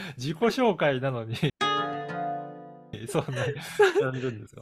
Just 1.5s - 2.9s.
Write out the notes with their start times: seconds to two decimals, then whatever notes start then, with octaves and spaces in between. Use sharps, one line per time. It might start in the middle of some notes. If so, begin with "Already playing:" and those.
1.61 D3 G#4
1.77 F3 B3 F4
1.93 D3
2.08 F3 B3 F4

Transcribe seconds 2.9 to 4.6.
そんな、やれるんですか？